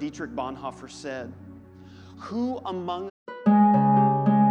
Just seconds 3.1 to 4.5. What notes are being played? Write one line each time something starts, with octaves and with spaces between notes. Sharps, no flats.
B4
G#3
C#3
G4
G#3